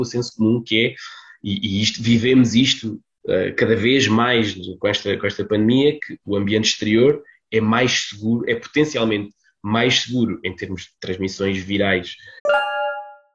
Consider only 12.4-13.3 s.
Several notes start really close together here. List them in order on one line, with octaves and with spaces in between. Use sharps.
D5 F6 G#5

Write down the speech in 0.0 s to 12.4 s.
senso comum, que é, e, e isto, vivemos isto cada vez mais com esta, com esta pandemia que o ambiente exterior é mais seguro, é potencialmente mais seguro em termos de transmissões virais